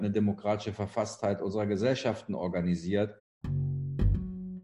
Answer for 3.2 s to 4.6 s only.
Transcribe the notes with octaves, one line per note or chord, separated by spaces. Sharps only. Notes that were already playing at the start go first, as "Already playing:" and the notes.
F#1
G1 E2
F#3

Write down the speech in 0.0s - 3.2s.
eine demokratische Verfasstheit unserer Gesellschaften organisiert.